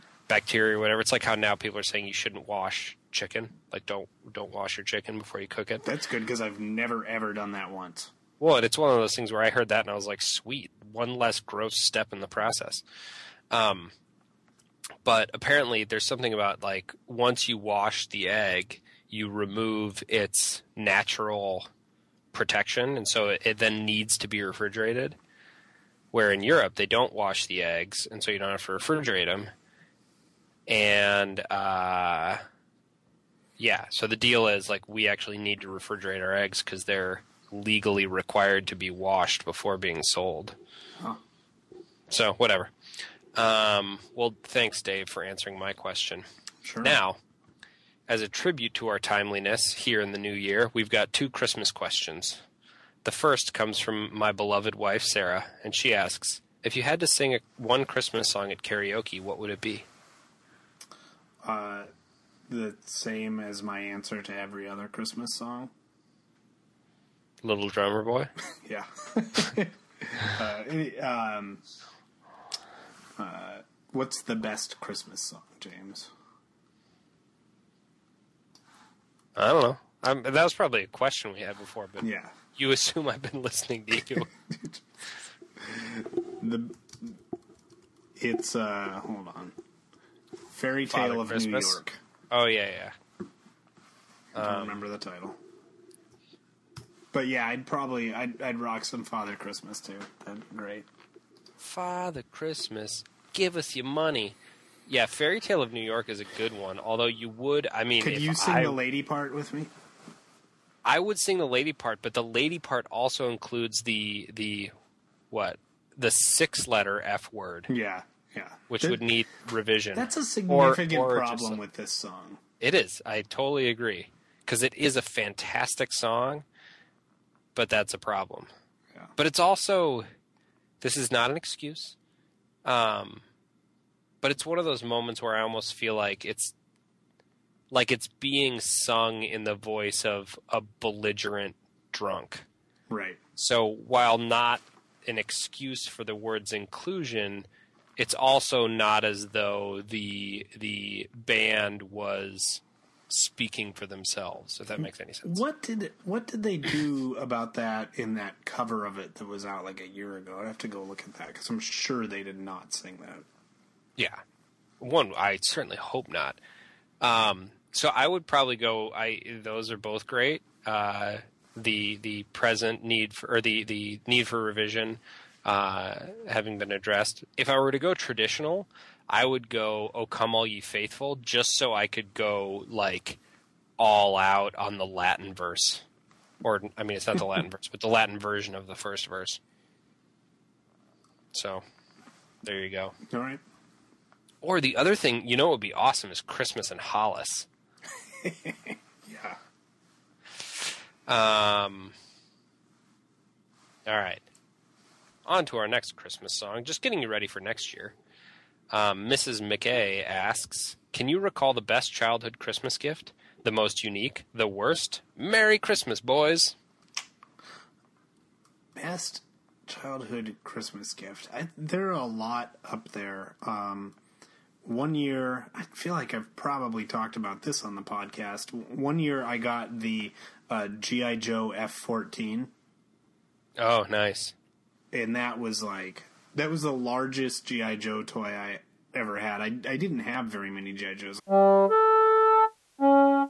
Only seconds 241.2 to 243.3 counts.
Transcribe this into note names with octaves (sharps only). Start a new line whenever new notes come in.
G3
A4
C#4